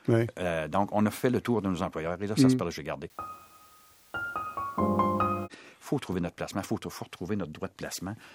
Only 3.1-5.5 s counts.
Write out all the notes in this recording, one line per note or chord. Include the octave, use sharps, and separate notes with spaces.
D#6
F6
D#6
C#6
G2 F3 G#3 C6
C6
D#6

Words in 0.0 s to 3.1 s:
Oui. Euh, donc, on a fait le tour de nos employeurs. Et là, ça se passe, je regardais.